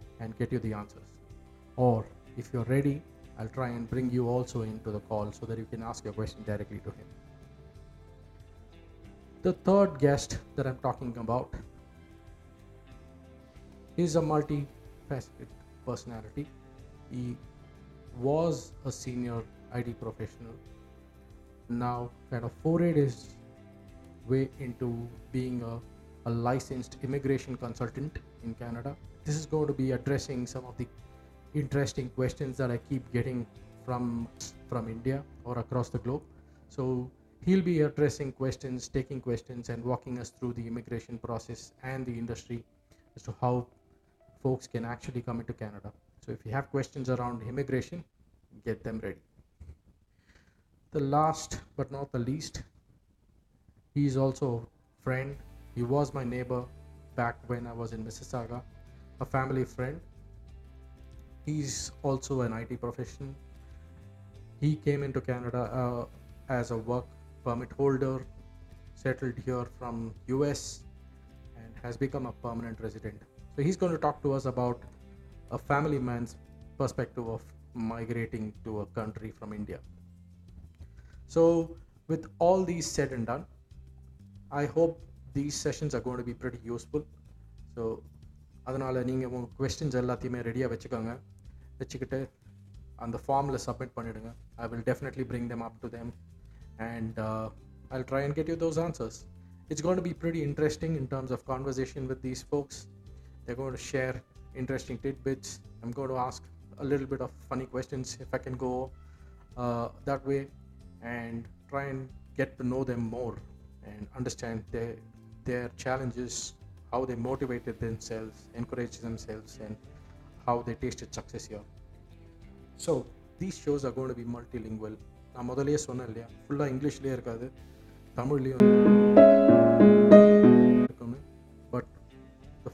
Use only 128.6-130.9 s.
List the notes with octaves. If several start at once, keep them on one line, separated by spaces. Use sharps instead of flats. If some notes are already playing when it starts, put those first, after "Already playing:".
Already playing: B2 G#3
G#3
C#4 E5
A#2
G#3
G#3 D#5
B2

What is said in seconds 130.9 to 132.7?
இருக்கணும் but the